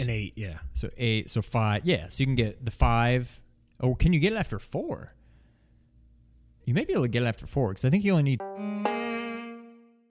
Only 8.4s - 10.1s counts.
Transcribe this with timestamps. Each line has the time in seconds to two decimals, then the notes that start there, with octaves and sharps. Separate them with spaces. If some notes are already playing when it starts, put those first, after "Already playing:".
Already playing: G3
8.56 G#3
8.85 G#3 A#3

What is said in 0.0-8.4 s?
and eight. Yeah. So eight, so five. Yeah, so you can get the five. Oh, can you get it after four? You may be able to get it after four because I think you only need